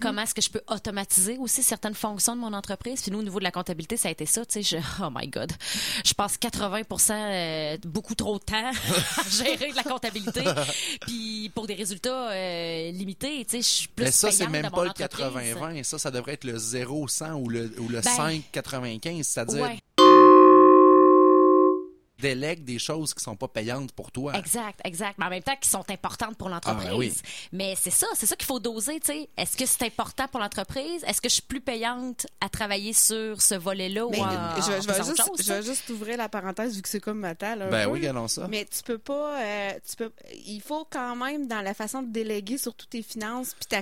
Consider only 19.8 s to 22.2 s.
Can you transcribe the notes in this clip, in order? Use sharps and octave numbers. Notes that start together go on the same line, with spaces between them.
D#4 F#4 C5 C6 C#6